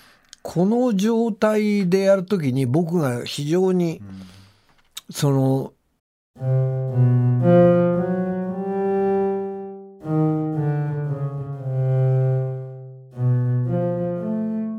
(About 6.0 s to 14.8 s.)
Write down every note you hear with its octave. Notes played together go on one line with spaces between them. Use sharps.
C3
B2
F3
F#3
G3
D#3
D3
C#3
C3
B2
F3
A3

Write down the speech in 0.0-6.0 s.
この状態でやるときに僕が非常に、その